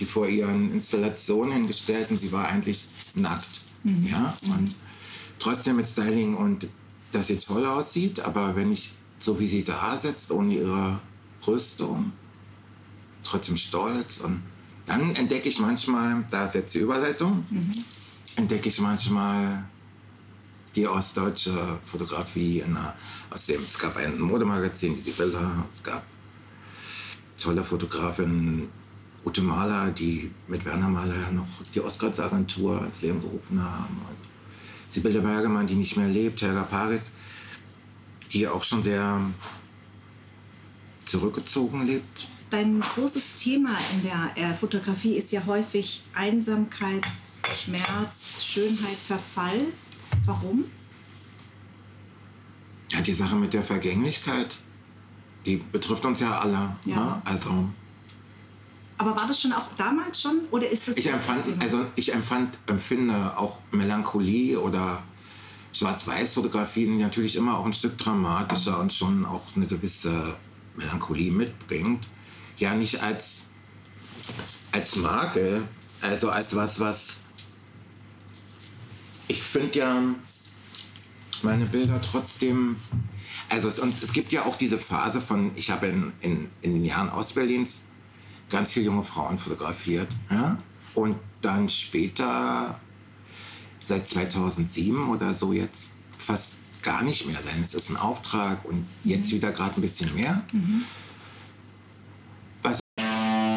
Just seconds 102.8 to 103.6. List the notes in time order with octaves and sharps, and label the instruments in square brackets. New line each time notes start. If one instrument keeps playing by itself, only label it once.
[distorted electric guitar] A2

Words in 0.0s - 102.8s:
vor ihren Installationen hingestellt und sie war eigentlich nackt. Mhm. Ja? Und trotzdem mit Styling und dass sie toll aussieht, aber wenn ich so wie sie da sitzt, ohne ihre Rüstung, trotzdem stolz. Und dann entdecke ich manchmal, da ist jetzt die Überleitung, mhm. entdecke ich manchmal die ostdeutsche Fotografie in einer, aus dem, es gab ein Modemagazin, die Sibylla, es gab tolle Fotografin Ute Mahler, die mit Werner Mahler ja noch die Oscars-Agentur ins Leben gerufen haben. Und Sibylle Bergemann, die nicht mehr lebt, Helga Paris, die auch schon sehr zurückgezogen lebt. Dein großes Thema in der äh, Fotografie ist ja häufig Einsamkeit, Schmerz, Schönheit, Verfall. Warum? Ja, die Sache mit der Vergänglichkeit, die betrifft uns ja alle. Ja. Ne? Also aber war das schon auch damals schon oder ist das? Ich empfand, also ich empfand, empfinde auch Melancholie oder Schwarz-Weiß-Fotografien natürlich immer auch ein Stück dramatischer und schon auch eine gewisse Melancholie mitbringt. Ja, nicht als, als Makel, also als was, was ich finde ja meine Bilder trotzdem, also es, und es gibt ja auch diese Phase von, ich habe in, in, in den Jahren Ostberlins ganz viele junge Frauen fotografiert. Ja? Und dann später, seit 2007 oder so, jetzt fast gar nicht mehr sein. Es ist ein Auftrag und jetzt mhm. wieder gerade ein bisschen mehr. Mhm. Was